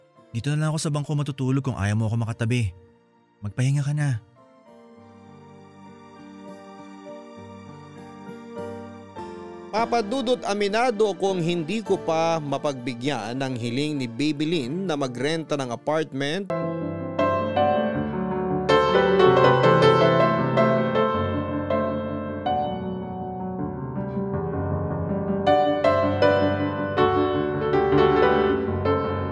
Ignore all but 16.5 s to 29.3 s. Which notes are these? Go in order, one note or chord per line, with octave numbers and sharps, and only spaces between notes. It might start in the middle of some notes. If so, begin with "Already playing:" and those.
Already playing: E3 C5 E5
E3
G2
C4
G2 C5 E5
A3
C4 D5 F#5
A3
D2
F#3
F#3
D2
D2 A4 C5
F#3
G4 B4
F#3
F#4 A4
C3
C5
C3 G4 B4
E3 A4 C5
C3 A4 C5
E3 C5 E5
A3 C5 E5
C3
A3 C5 E5
A3
A3 A4 C5
F#1
D3
D3
A3 C5 E5
D3
D3
A3
E1 D5 F#5
F#3
F#3
F#3
F#3
F#3
D2
C3
G3
G3
E2
F#1
E2
E2
G3
G3
D3 D5 F#5
D3
G2 C5 E5
G2
D3 B4 D5
G2
D3
G2
D2 F#4 A4
D3
D2
D2
A4
D2 G4
D2
F#4 A4
D3
A4
G4 B4
A3
F#2
F#1
F#2 A4 C5
F#1